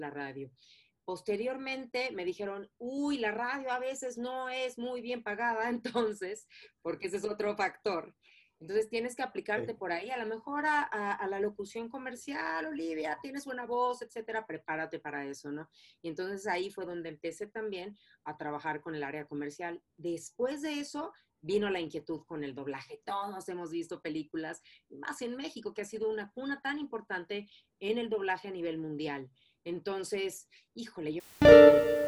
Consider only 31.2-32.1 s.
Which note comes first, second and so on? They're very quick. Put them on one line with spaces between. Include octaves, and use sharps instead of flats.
D4 D5 A#4 A4